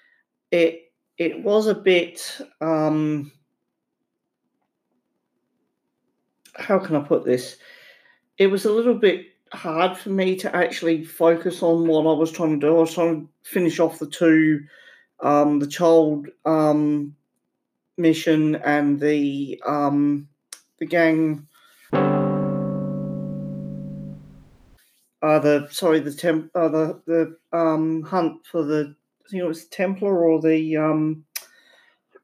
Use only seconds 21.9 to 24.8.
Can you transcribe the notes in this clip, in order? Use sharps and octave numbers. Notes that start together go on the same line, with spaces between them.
D3 G3 B3 C4 C#5 E6